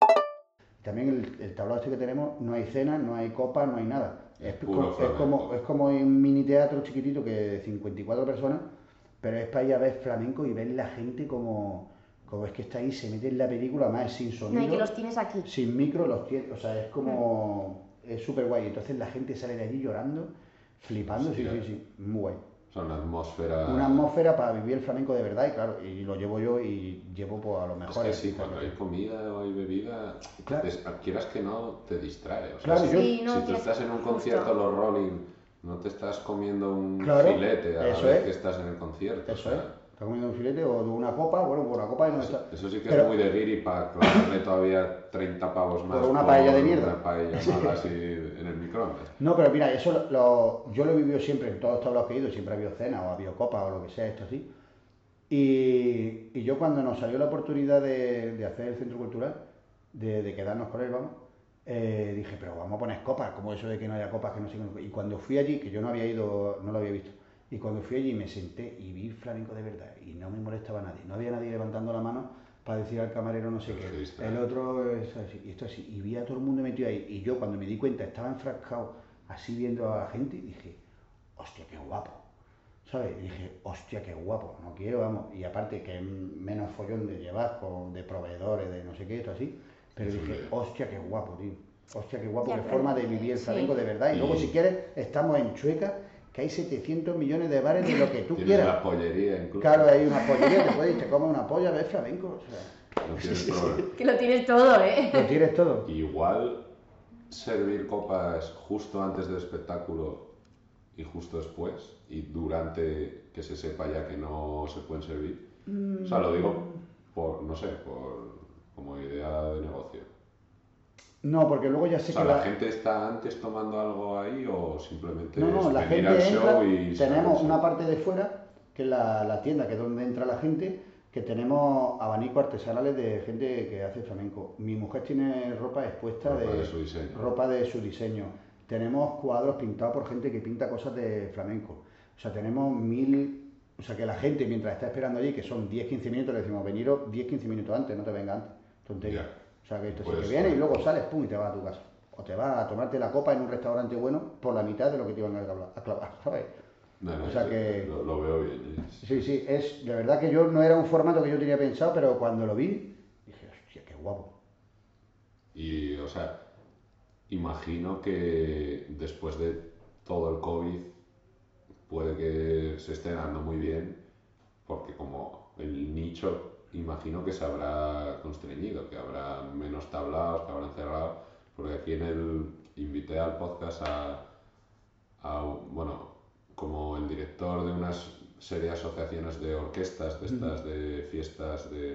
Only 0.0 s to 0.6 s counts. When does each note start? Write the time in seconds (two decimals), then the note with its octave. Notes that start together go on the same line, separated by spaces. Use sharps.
0.02 A5
0.09 E5
0.16 D5